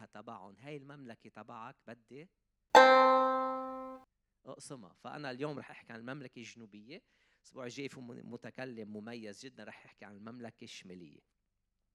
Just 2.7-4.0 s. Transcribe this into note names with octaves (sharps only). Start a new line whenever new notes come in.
C4 A5